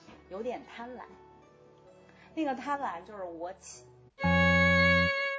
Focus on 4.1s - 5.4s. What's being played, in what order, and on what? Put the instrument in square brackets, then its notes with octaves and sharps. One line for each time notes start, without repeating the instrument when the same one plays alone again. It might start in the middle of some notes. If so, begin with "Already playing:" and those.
[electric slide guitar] F2 G#5 [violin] C#5 C#7